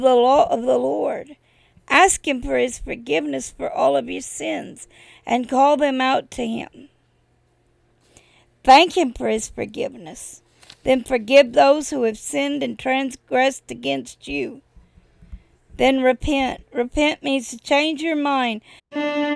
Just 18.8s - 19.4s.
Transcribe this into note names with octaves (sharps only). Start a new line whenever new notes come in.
D4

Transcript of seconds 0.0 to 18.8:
the law of the Lord. Ask Him for His forgiveness for all of your sins and call them out to Him. Thank Him for His forgiveness. Then forgive those who have sinned and transgressed against you. Then repent. Repent means to change your mind